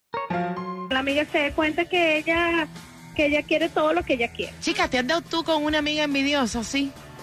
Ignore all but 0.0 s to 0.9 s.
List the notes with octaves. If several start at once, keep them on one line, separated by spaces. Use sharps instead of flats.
A#4 C#5
F3 F#3 F5
C6